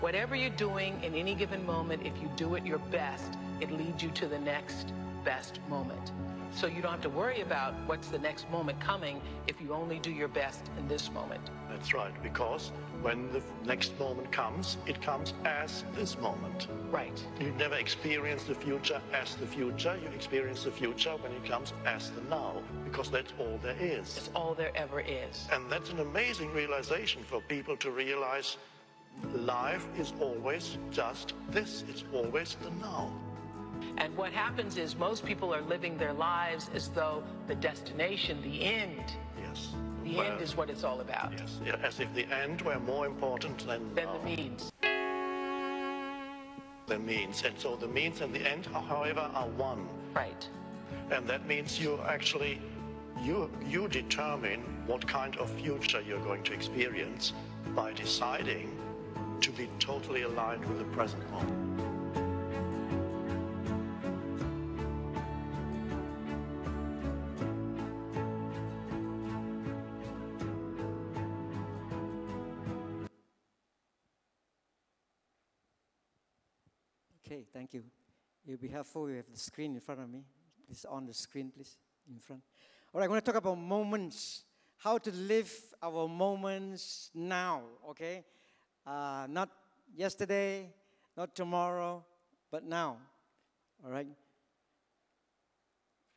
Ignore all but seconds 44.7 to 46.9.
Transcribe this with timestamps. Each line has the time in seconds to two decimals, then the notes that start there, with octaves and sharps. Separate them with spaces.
44.83 C#4 F#4 G#4 E5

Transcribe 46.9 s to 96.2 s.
The means. And so the means and the end, however, are one. Right. And that means you actually you you determine what kind of future you're going to experience by deciding to be totally aligned with the present moment. Okay, thank you. It'll be helpful. You have the screen in front of me. Please on the screen, please, in front. All right, I'm going to talk about moments. How to live our moments now, okay? Uh, not yesterday, not tomorrow, but now. All right?